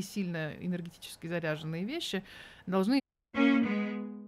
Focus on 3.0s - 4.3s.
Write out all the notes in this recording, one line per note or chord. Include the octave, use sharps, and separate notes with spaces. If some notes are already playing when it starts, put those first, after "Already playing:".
A#3 C#4
G#3 B3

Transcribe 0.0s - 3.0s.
сильно энергетически заряженные вещи должны